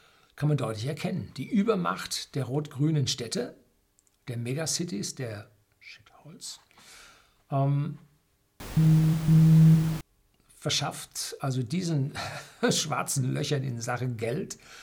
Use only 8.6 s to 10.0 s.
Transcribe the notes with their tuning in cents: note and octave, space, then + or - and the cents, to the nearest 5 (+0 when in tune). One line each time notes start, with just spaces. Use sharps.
D#3 +25
D#3 +45